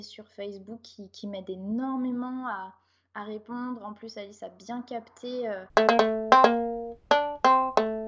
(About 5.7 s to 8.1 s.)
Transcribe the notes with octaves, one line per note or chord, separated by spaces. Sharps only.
A3
A#3
A3
C4
A#3
D4
C4
A3